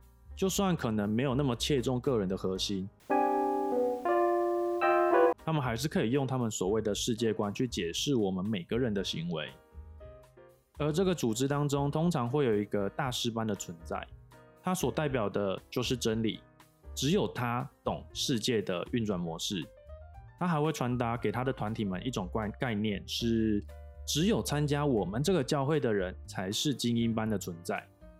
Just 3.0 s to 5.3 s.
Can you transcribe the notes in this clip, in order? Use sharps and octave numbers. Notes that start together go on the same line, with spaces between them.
C4 D4 G4 G#5
B3 C#4
F4 D5
F4 D#5 G5 E6
E4 F4 G4 B4 C#5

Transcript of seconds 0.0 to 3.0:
就算可能没有那么切中个人的核心。